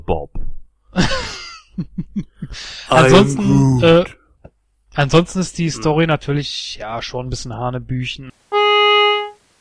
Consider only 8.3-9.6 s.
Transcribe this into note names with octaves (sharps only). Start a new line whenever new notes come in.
G#4